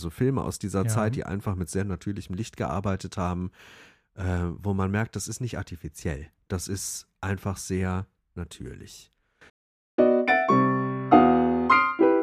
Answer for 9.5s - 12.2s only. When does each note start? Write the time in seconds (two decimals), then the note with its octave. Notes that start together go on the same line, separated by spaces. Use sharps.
9.98 B3 F#4 D5 D#5
10.28 E5 F#5 A6 D7
10.48 C3 G3 C#6
11.11 E2 F#4 F5 F#5 D#6
11.69 C6 D#6 F6 C7 D7
11.99 E4 G4 B4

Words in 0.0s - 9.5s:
So Filme aus dieser ja. Zeit, die einfach mit sehr natürlichem Licht gearbeitet haben, äh, wo man merkt, das ist nicht artifiziell. Das ist einfach sehr natürlich.